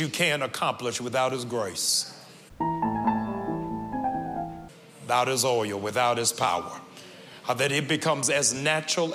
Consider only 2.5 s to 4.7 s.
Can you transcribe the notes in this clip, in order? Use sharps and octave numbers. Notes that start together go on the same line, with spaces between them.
E3 A#5
A2 A5
G#5
A2 A5
G3
E3
A2
C4 G#5
G5
E3 G5
F#5
E3 F5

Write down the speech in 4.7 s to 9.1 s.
without His oil, without His power. That it becomes as natural